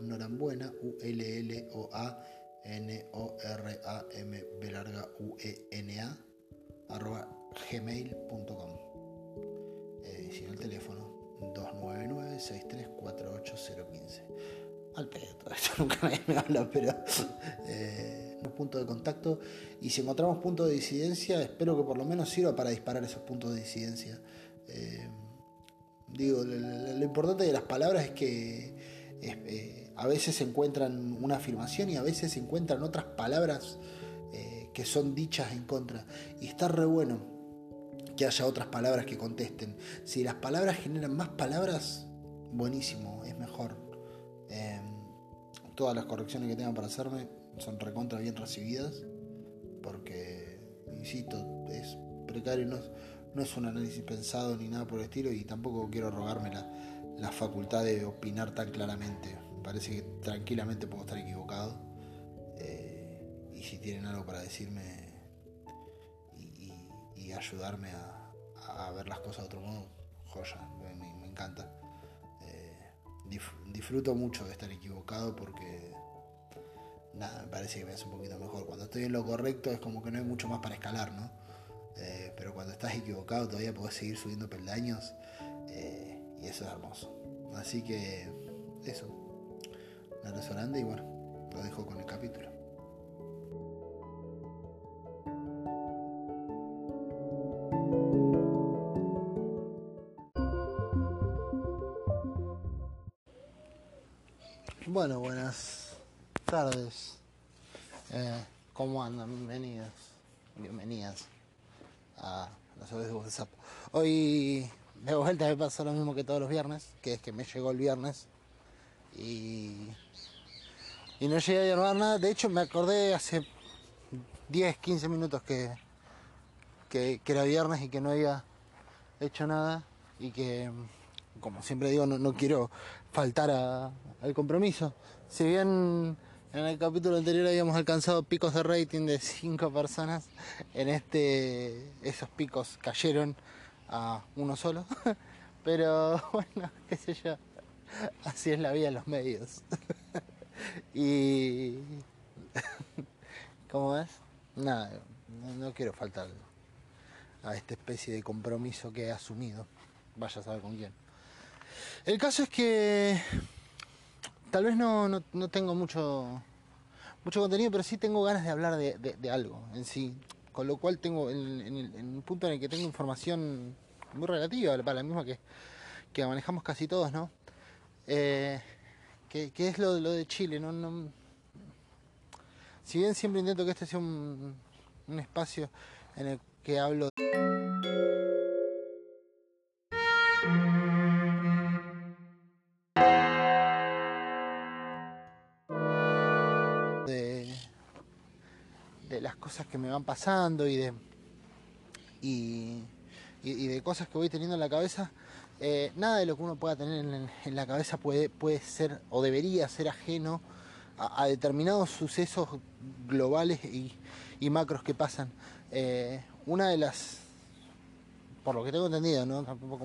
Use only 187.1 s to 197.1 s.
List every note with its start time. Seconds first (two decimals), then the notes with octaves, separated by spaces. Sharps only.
187.17 C4 A4 C#5
187.33 F#3 E6
187.83 F4 G#4 C5 C#5
189.95 A#4
190.47 F3
191.42 F3
192.96 E2 C5 F#5
195.71 D#3 A3 F4 B4 D5